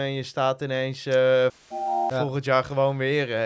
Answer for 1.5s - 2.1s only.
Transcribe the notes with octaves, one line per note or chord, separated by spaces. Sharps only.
A#3 F4 D#5 G5
F5 A#5